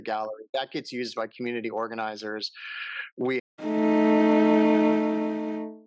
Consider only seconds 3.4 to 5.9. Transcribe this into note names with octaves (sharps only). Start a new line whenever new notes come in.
A3 D#4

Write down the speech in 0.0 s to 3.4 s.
gallery. That gets used by community organizers. We